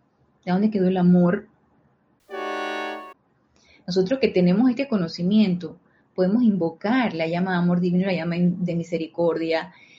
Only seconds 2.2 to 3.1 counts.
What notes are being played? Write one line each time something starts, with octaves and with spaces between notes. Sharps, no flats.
A3 D#4 F#4 G4 C#5 D5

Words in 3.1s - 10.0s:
Nosotros que tenemos este conocimiento, podemos invocar la llama de amor divino, la llama de misericordia.